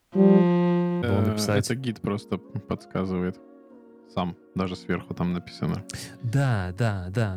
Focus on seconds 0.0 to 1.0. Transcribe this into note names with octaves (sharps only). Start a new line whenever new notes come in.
F3 G3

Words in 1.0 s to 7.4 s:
это, было написать... Это гид просто подсказывает сам, даже сверху там написано. Да, да, да.